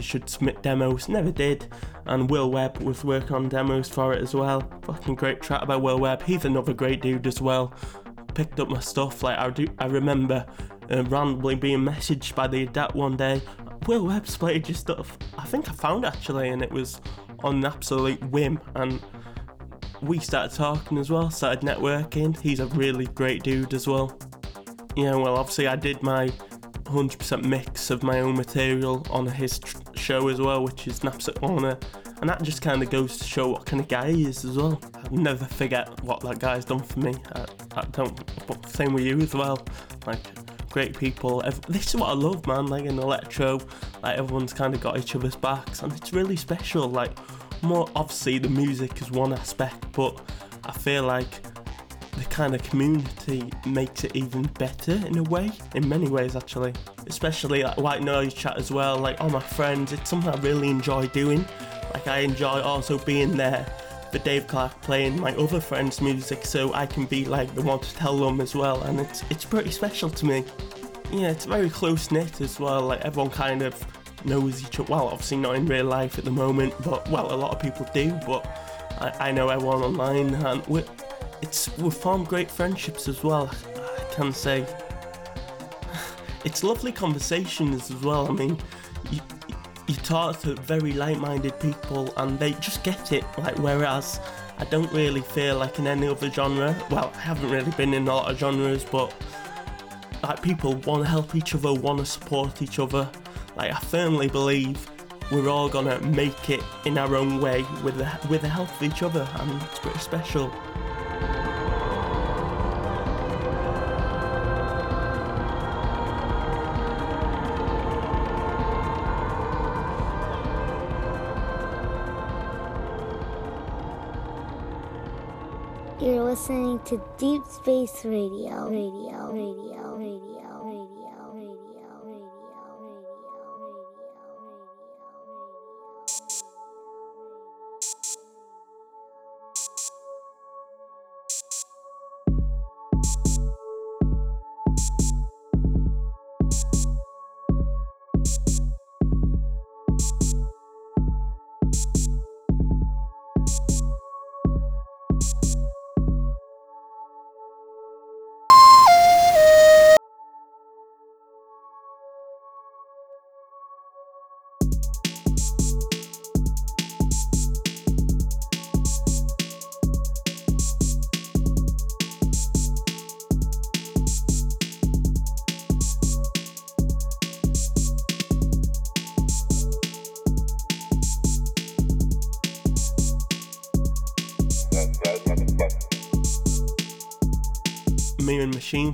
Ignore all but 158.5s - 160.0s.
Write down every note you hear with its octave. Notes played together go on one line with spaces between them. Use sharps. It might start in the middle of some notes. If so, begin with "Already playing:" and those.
Already playing: C6
F5
F5
D#5